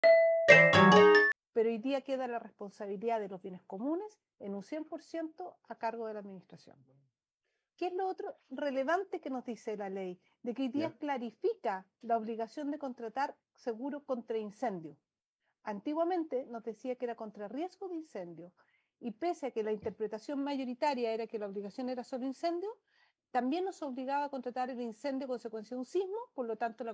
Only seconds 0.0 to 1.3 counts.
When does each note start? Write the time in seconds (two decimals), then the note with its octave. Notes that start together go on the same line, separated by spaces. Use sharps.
0.04 E5
0.48 E3 C5 D5 A#6 C7 E7
0.73 E3 F#3 G3 C#6 G#6
0.92 D#4 G#4
1.15 A6